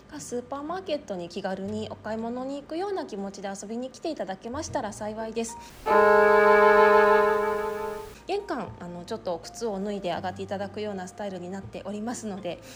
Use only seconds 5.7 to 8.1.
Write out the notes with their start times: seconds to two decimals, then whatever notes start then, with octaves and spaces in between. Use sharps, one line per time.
5.86 G#3 A4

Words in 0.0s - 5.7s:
スーパーマーケットに気軽にお買い物に行くような気持ちで遊びに来ていただけましたら幸いです。